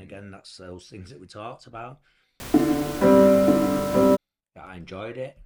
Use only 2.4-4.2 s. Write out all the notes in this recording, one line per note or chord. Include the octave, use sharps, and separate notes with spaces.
D3
G3 C4
D3
G3 C4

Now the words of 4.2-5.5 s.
I enjoyed it.